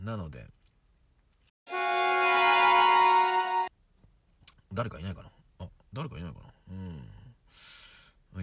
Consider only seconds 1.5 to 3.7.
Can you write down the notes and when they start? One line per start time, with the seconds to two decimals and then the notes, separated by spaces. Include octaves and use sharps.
1.72 F#4 F5 G#5
2.27 A#5 B5